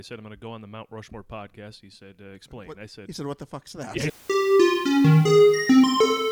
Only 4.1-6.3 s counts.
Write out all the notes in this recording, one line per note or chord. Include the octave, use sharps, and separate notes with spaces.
G4
F4
C#4
D#3
G#4
A#6
C4
C6
A4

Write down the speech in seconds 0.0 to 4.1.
I said I'm going to go on the Mount Rushmore podcast. He said, uh, "Explain." What- I said, he said, "What the fuck's that?" Yeah, he